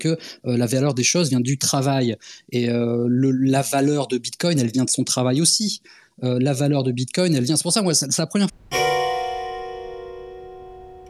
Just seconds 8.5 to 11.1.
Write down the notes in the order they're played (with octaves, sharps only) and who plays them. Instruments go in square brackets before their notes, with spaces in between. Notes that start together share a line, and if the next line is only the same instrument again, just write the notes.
[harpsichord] F4 F#4 A#4 B4 D5